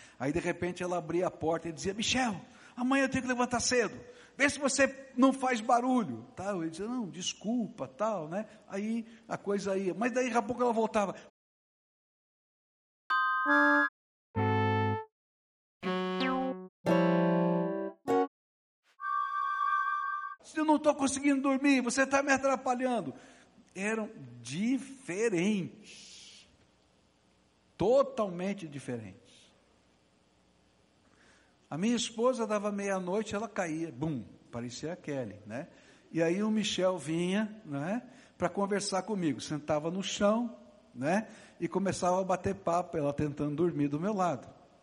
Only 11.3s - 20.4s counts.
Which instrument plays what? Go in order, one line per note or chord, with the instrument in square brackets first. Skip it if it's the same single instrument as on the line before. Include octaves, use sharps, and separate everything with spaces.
[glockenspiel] C6 D#6 G6
[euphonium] D4 [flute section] D6 F6 G#6
[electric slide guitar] G#2 C4 F#4 [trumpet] A4
[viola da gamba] F#3
[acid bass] C4
[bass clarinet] F3 [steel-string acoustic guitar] G3 E4 C#5
[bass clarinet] C#4 [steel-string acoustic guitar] F#4 A#4 F#5
[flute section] C#6 D6 G6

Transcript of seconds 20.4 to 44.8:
Eu não estou conseguindo dormir, você está me atrapalhando. Eram diferentes. Totalmente diferentes. A minha esposa dava meia-noite, ela caía, bum, parecia a Kelly, né? E aí o Michel vinha, né, para conversar comigo, sentava no chão, né, e começava a bater papo, ela tentando dormir do meu lado.